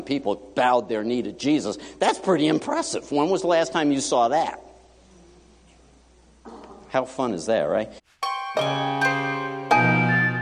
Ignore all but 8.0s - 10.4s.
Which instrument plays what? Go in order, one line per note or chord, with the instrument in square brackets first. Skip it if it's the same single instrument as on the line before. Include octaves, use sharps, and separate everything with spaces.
[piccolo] G5 [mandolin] C6 C#6
[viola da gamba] C#3 [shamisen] G3 D#5 [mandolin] G#5 C6 D6
[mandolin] G4 C5
[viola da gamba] B2 F3 [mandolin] D#4 [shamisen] D#5 G#5 A5 [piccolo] D7
[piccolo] A6